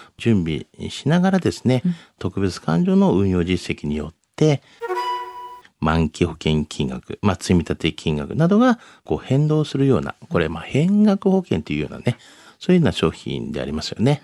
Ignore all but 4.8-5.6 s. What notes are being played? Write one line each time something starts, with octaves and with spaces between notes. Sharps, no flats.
A#4
F#4
B5